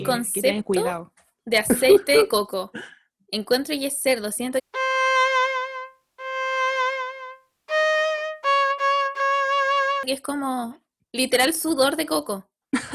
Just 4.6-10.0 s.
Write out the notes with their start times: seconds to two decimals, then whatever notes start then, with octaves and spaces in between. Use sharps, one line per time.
4.75 C5
6.22 C5
7.70 D#5
8.44 C#5
8.80 C#5
9.17 C#5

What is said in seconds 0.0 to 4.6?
tengan concepto cuidado. de aceite de coco. Encuentro y es cerdo. Siento